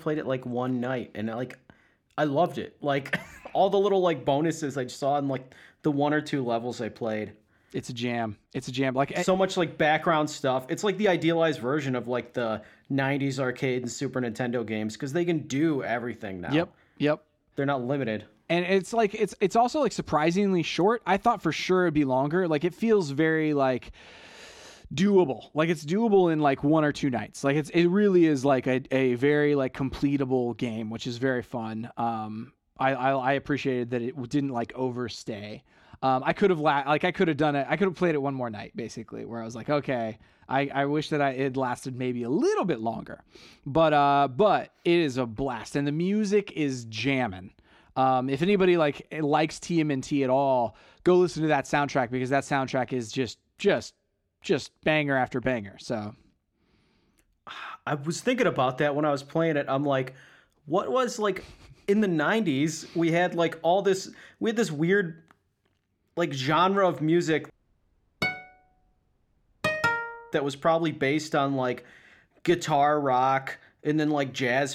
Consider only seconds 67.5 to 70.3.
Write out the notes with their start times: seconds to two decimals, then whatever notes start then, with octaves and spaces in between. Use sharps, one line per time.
68.22 F#5
69.64 D#5
69.84 A#4